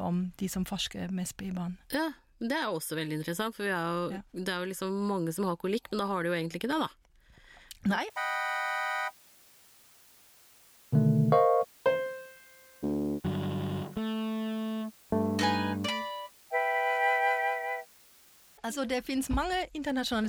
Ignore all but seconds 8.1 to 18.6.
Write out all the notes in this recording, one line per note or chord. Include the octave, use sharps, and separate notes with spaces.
D#5 F#5 G5 B5
B2 D3 D#3 A3
A#4 C5 D#5 F5 C#6
C5
D2
G2 D3 F#3
A3
G2 A3
D#4 B4 G#5
D5 B5
B4 E5 G5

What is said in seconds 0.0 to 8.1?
om, de som forsker med spedbarn. Ja, det er også veldig interessant, for vi jo, Ja. det er jo liksom mange som har kolikk, men da har de jo egentlig ikke det, da. Nei,